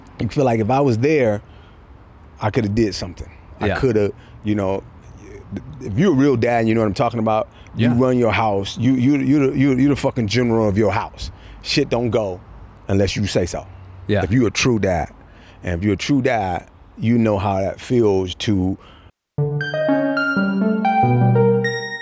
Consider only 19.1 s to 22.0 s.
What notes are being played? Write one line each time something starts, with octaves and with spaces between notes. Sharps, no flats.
D3
G6
D#5
C#4
F6
G3
A3
G5
B2
G3
A#4
A#6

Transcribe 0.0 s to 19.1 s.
You feel like if I was there, I could have did something. Yeah. I could have, you know, if you're a real dad, you know what I'm talking about. You Yeah. run your house. You you you the, you you the fucking general of your house. Shit don't go unless you say so. Yeah. If you're a true dad, and if you're a true dad, you know how that feels to